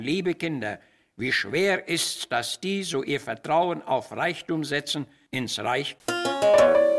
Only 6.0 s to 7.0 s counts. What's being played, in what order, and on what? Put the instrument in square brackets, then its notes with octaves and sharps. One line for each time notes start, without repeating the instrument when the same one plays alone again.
[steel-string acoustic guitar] F4
C#4
G#3
[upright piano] D5
[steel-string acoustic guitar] E2 [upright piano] C#5
[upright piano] D5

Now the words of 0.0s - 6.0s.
liebe Kinder, wie schwer ist, dass die, so ihr Vertrauen auf Reichtum setzen, ins Reich